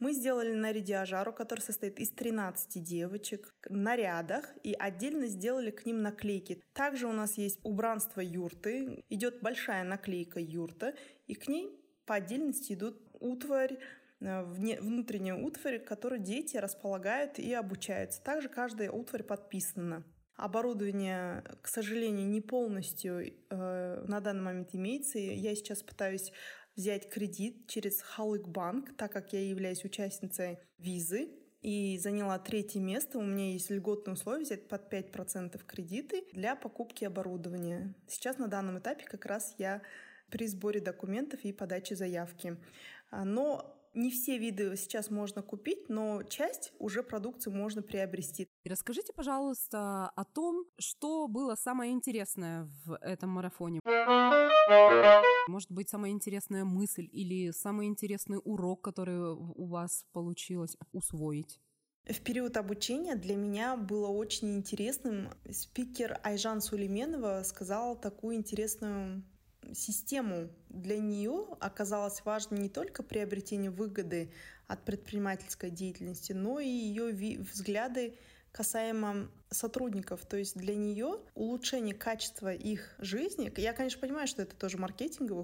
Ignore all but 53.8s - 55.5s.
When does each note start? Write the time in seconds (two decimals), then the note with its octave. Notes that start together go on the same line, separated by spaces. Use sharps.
53.88 A#3
54.06 B3
54.31 D4
54.49 D#5
54.69 G#3
54.88 A#2
55.02 G#3
55.22 B4